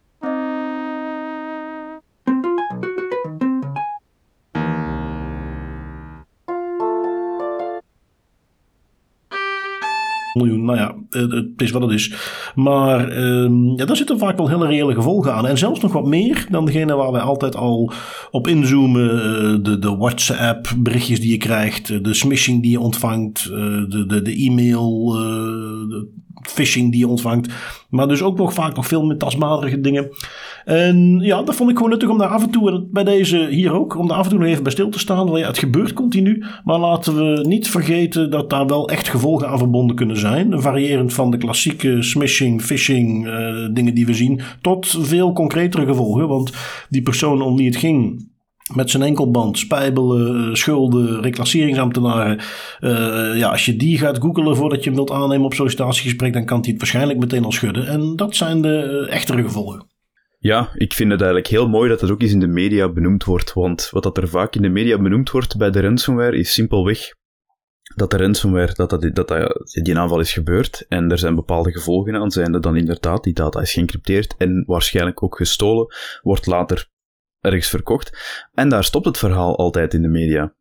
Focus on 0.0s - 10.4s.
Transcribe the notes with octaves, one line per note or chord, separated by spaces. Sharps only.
C4 D#4 D#5
C4
F4
G#5
B1
F#4
F#4
B4
D#3
C4
C#3
G#5
D#2 E3
C2
F4
A3
A5
D5
F5
G4
A5